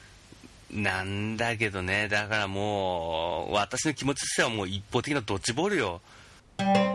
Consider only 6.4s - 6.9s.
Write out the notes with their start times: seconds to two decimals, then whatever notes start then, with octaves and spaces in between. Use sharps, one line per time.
6.59 G3
6.75 C4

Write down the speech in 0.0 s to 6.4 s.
なんだけどね、だからもう、私の気持ちとしてはもう一方的なドッジボールよ。